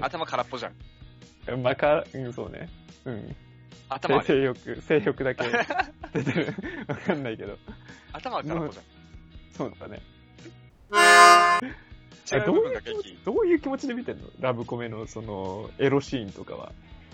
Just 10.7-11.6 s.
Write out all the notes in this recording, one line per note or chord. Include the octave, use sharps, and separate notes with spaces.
F3 G#3 F4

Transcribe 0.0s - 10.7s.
頭空っぽじゃん。まあか、うん、そうね。うん。頭性欲、性欲だけ出てる。わかんないけど。頭は空っぽじゃん。そうだね。